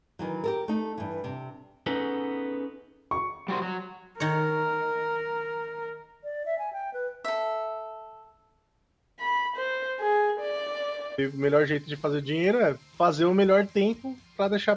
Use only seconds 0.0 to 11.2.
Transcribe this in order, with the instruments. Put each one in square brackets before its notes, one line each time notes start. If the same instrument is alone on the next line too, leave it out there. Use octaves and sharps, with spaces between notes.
[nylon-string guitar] D#3 E3 F#3
G4 A4 A#4
A3 D#4
G2 E3
C3
[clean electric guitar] B3 C#4 D#4 G#4 A4 B4
[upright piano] C#6
[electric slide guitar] G3 F#4 C5
F#3
[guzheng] D#3 C#5 [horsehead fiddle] A#4
[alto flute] D5
E5
G#5
G5
B4
[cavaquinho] A4 E5
[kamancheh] B5
C5
G#4
D5